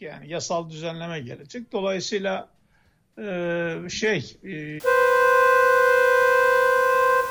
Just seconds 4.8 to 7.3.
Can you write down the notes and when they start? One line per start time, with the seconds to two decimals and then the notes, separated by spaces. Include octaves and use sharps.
4.85 B4 C5